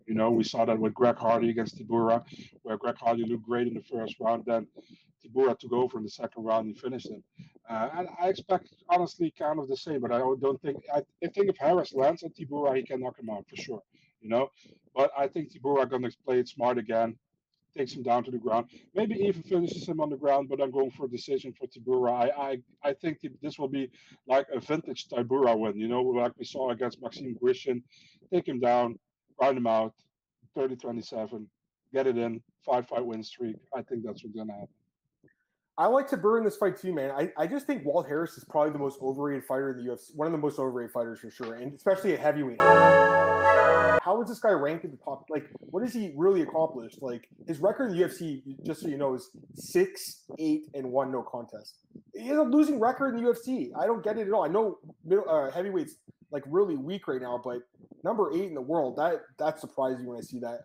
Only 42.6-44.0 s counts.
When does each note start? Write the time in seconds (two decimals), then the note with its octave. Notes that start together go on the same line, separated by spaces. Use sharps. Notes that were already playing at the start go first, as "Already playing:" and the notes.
Already playing: F#2 E3 A4 C#5
43.00 F#2 E3
43.44 E5
43.54 F#2 E3 B4 D#5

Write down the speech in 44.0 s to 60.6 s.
How is this guy ranked in the top? Like, what has he really accomplished? Like, his record in the UFC, just so you know, is six, eight, and one no contest. He has a losing record in the UFC. I don't get it at all. I know middle, uh, heavyweights like really weak right now, but number eight in the world, that that surprised me when I see that.